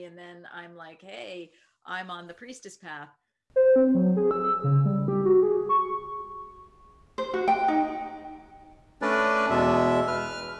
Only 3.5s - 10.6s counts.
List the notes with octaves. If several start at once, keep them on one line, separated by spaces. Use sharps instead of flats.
C5
C4
F#3
G#4
E6
C#3
G3
G4
F#4
G#4
C#6
C5
F#4
G5
D#4
A3 C#4 D4 B4 D5
E2 B2 G#3 E5
B4 F6